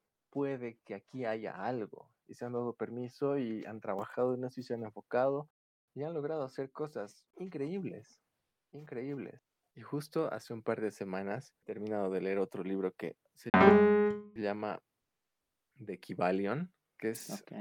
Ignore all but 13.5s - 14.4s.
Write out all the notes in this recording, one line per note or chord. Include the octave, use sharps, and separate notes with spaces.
F#2
G3
G#3